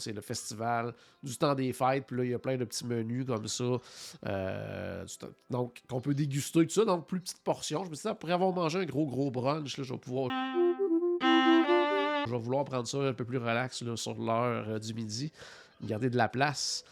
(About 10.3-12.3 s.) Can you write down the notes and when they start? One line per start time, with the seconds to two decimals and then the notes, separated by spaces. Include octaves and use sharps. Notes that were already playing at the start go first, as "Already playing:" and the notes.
Already playing: C4
10.54 F4
10.78 G4
10.89 E4
11.00 F4
11.22 C4 E4
11.44 E4
11.67 D4 F4
11.89 G4